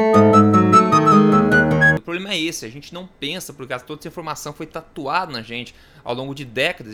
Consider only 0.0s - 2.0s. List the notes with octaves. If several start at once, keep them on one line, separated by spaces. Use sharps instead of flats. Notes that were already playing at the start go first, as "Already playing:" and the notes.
Already playing: A3
G#2 D#6
G#2 E6
F#3 E6
A3 E6
D#3 D#6
E6
G#3 D#6
D#2 E6
D#2 F#6
D#3
G#6